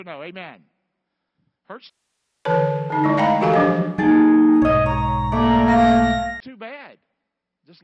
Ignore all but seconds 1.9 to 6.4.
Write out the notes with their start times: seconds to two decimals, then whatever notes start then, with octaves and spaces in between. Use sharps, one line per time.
2.45 D3 E3 B4 C#5
2.90 D3 D#4
3.04 G#3 A3 E4
3.17 D#5 F5 G5 A#5 B5
3.41 E3 F#4 G4 A4 F5 G#5
3.54 F3 F#3 D4 G4 D#5
3.98 F#3 A#3 D#4 G#4 G5 A5
4.62 B1 G#2 C#5 D#5
4.86 C#5 A#5
5.32 A3 A#3 D5
5.68 F5 A#6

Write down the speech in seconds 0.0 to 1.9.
no? Amen. Hurts